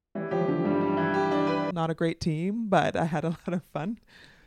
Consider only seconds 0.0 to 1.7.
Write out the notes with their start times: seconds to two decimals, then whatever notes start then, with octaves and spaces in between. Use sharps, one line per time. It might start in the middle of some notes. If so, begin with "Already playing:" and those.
0.15 E3 G3
0.31 F3 G4
0.48 D3 G4
0.64 G2 G3
0.81 G3
0.97 E3
1.14 G4
1.31 D4
1.47 B4